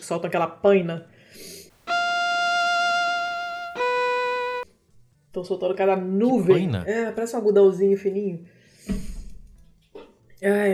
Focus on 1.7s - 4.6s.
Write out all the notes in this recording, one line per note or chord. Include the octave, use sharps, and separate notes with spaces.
F5
B4